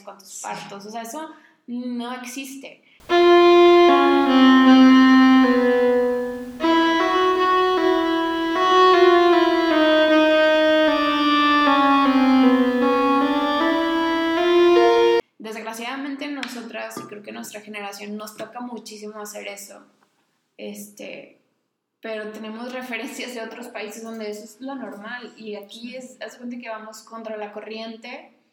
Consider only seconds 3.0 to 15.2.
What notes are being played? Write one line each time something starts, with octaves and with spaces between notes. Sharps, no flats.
F4
C#4
C4
C4
B3
E4
F#4
F#4
E4
F#4
F4
E4
D#4
D#4
D4
C#4
C4
B3
C#4
D4
E4
F4
A#4